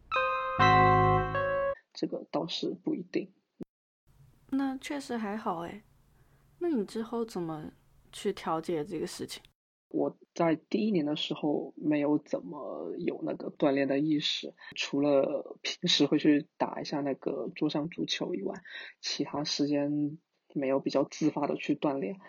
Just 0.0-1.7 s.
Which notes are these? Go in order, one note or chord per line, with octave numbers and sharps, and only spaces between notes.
C5 D#6 E6
G#1 F#4 C5 C6 E6 B6
C#5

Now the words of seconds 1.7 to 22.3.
这个倒是不一定。那确实还好哎。那你之后怎么去调节这个事情？我在第一年的时候没有怎么有那个锻炼的意识，除了平时会去打一下那个桌上足球以外，其他时间没有比较自发的去锻炼。